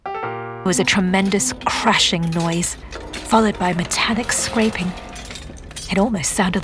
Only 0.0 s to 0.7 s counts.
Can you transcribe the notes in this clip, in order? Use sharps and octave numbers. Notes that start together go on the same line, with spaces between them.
G4
A4
A#2 G4 A#4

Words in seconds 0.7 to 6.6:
was a tremendous crashing noise, followed by metallic scraping. It almost sounded